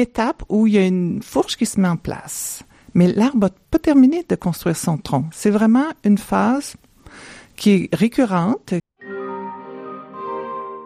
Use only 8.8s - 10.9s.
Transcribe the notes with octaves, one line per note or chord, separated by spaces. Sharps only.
G3 C4 G4 A#6
F6
D#6
A#5
A#5
D#3 G3 C4
D#6
D#3 A#3 G4 C5 C6
A#5
C6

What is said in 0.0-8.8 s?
étape où il y a une fourche qui se met en place. Mais l'arbre n'a pas terminé de construire son tronc. C'est vraiment une phase qui est récurrente,